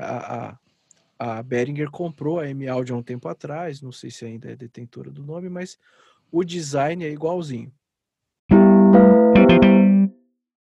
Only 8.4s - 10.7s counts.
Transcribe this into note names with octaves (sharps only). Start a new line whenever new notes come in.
G3 B3 E4 G4
A3 E4 B4 F5
G3 B3 E4 G4 C5
F3
G3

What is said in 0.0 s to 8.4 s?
A, a, a Behringer comprou a M-Audio há um tempo atrás, não sei se ainda é detentora do nome, mas o design é igualzinho,